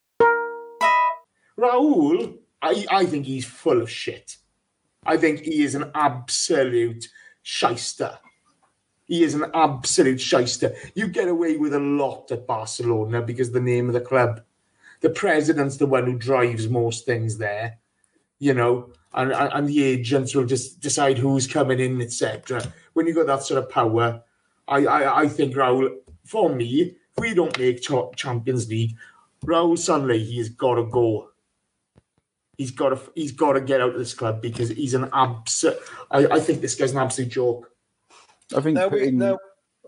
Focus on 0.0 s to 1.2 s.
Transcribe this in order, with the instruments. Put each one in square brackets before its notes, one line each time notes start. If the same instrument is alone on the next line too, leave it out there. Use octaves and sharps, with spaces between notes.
[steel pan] A#4
[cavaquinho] D#5 E5 B5